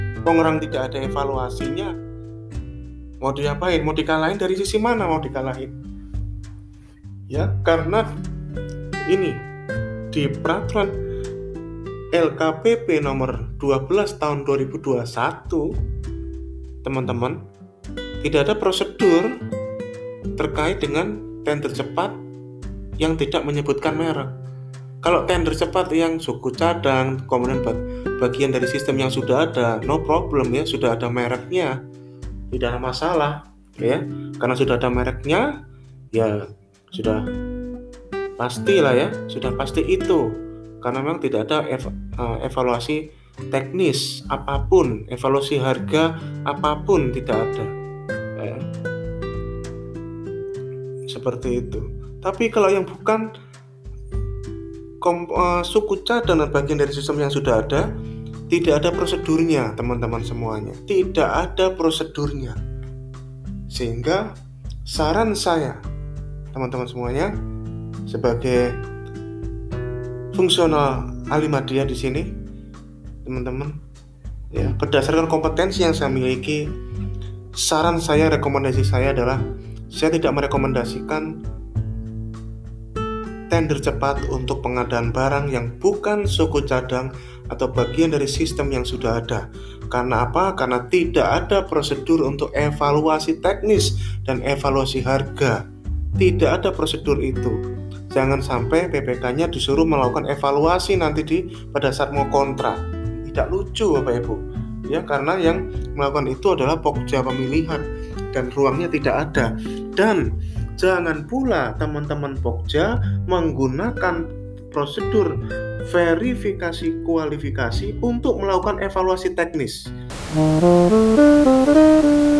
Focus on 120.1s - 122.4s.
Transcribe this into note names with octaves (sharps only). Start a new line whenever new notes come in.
D#3
F3
A3
D4
C4
D4
D#4
D4